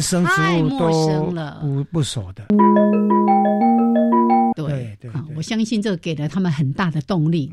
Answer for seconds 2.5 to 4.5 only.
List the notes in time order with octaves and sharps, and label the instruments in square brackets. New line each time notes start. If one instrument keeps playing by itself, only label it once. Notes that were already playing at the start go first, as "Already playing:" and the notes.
Already playing: [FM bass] G#3
[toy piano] F4
D#5
A#4
F4
G5
D#5
[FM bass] A#3 [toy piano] G5
[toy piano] A#4
D#5
F4
G5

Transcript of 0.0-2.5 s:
太陌生了，不不熟的。